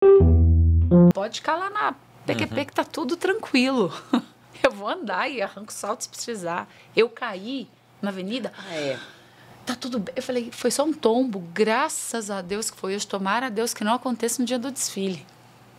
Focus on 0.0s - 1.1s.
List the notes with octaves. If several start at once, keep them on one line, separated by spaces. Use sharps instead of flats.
G4
E2
F3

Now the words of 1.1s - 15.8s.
pode ficar lá na PQP que tá tudo tranquilo. Eu vou andar e arranco salto se precisar. Eu caí na avenida. Ah, é. Tá tudo bem. Eu falei, foi só um tombo. Graças a Deus que foi hoje. Tomara a Deus que não aconteça no dia do desfile.